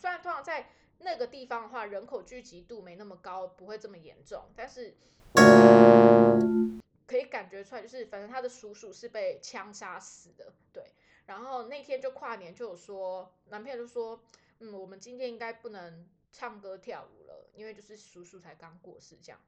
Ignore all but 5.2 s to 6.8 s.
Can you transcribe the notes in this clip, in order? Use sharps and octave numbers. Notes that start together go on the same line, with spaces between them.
D2 A#2 A3 F4 C#5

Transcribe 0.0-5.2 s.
虽然通常在那个地方的话，人口聚集度没那么高，不会这么严重，但是